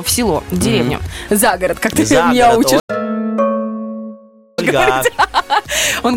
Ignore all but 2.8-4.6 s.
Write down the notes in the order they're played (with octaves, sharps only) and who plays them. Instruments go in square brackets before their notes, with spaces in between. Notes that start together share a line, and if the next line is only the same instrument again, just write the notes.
[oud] A3 A#3 [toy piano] B4 D#5
[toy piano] A4 C#5 C#6